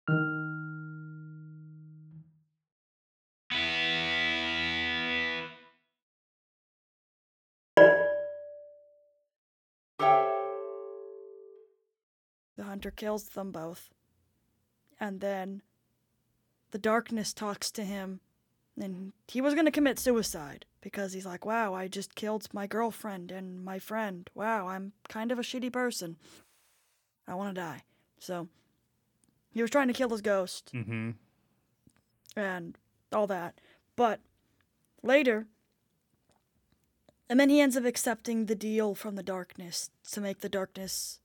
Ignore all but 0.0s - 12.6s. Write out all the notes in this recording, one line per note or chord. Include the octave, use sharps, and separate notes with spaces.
D#3 F6
B3 E4
D5
G4 A4 C5 C#5 E5 G5